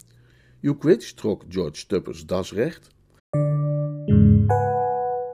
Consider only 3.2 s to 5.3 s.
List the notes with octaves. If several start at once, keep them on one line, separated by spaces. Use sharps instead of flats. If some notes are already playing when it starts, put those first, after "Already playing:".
D3 D5
E2 G#2 C#3 G#3
B4 F#5 G#5